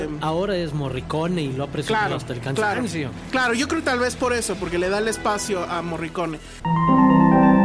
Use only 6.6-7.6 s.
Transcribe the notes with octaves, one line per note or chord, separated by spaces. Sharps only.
E3 A#5
C6
G3 C4 A#5
A5
E3 A#5
A5
G3 C4 G5
A5